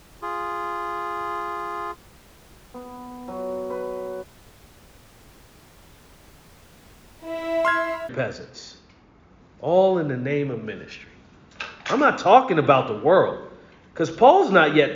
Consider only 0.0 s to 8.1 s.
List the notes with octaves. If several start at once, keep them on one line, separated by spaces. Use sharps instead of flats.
F4 G#4
B3
F#3
B4
E4 E5
C6 F6 G#6